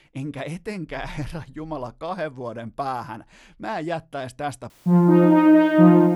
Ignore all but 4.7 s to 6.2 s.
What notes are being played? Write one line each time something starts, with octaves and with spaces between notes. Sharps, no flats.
F3
D#4
D#4
D#4
F3